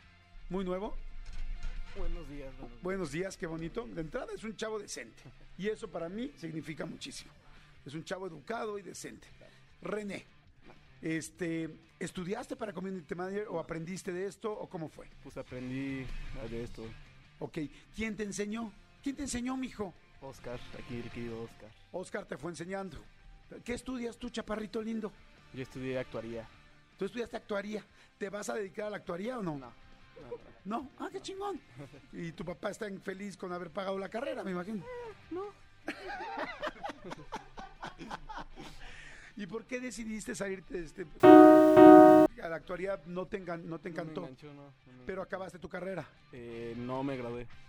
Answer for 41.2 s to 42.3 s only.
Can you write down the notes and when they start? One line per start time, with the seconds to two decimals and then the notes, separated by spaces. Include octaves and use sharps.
41.23 D#4 F#4
41.77 D#4 F#4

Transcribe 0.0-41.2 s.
¿Muy nuevo? Buenos días, buenos días. Buenos días, qué bonito. De entrada es un chavo decente. Y eso para mí significa muchísimo. Es un chavo educado y decente. René, este, ¿estudiaste para Community Manager o aprendiste de esto o cómo fue? Pues aprendí de esto. Ok, ¿quién te enseñó? ¿Quién te enseñó, mijo? Oscar, aquí el querido Oscar. Oscar te fue enseñando. ¿Qué estudias tú, chaparrito lindo? Yo estudié actuaría. Tú estudiaste actuaría. ¿Te vas a dedicar a la actuaría o no? No. No, ah, qué chingón. Y tu papá está feliz con haber pagado la carrera, me imagino. No. ¿Y por qué decidiste salirte este,